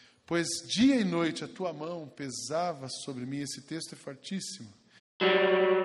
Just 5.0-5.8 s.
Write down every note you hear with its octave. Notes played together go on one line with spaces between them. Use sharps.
F#3 G3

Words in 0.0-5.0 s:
Pois dia e noite a tua mão pesava sobre mim, esse texto é fortíssimo.